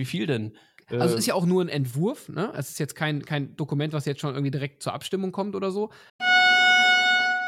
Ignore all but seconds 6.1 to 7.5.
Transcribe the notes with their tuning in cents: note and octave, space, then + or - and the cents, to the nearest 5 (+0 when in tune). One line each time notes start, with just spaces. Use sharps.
F#5 -20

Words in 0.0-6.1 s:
Wie viel denn? Also Äh, es ist ja auch nur ein Entwurf, ne? Es ist jetzt kein, kein Dokument, was jetzt schon irgendwie direkt zur Abstimmung kommt oder so.